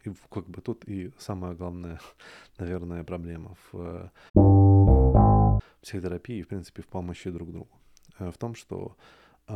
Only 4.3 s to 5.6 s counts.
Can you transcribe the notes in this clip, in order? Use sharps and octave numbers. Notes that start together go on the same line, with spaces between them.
G2
C2
G#1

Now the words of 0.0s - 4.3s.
И как бы тут и самая главная, наверное, проблема в э,